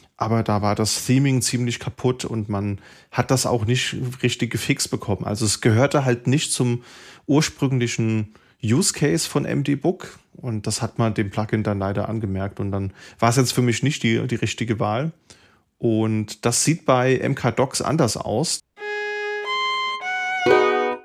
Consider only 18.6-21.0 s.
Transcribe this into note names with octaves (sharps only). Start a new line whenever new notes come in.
G#4
C6
F#5
B3 D#4 F#4 G#4